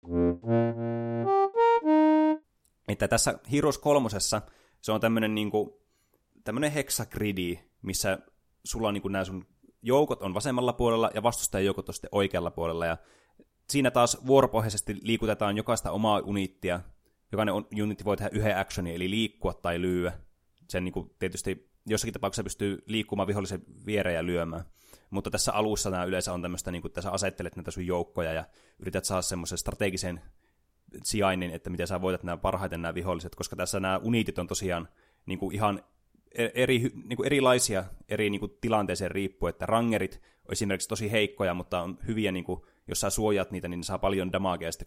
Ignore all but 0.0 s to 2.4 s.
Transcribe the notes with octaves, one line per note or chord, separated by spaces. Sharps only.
F2
A#2
A#2
G4
A#4
D#4